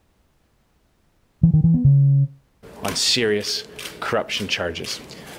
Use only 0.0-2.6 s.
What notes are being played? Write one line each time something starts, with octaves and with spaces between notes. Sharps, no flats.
E3
D#3
E3
B3
C#3